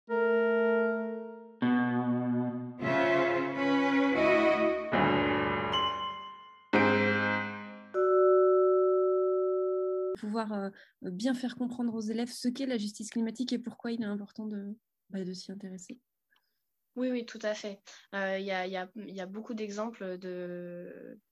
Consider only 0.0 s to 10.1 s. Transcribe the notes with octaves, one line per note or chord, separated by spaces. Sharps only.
A3 A#4
B2
C#3 C#4 F4 C5 E5
C#4 B4
D2 E4 F#4 D#5
D#1 D2 G2
C6 F#7
G#2 C4 D7
F#4 D5 E6